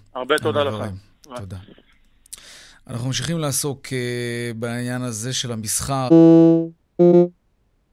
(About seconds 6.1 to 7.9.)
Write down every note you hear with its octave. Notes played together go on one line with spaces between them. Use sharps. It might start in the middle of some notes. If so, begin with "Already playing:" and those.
Already playing: E3
F3
F3